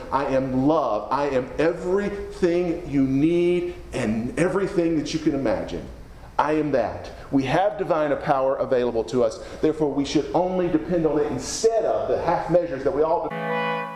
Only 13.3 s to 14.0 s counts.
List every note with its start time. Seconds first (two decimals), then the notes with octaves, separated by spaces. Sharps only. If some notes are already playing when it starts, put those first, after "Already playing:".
Already playing: C#3 E3 A3
13.47 B4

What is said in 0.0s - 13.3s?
I am love. I am everything you need and everything that you can imagine. I am that. We have divine power available to us. Therefore, we should only depend on it instead of the half measures that we all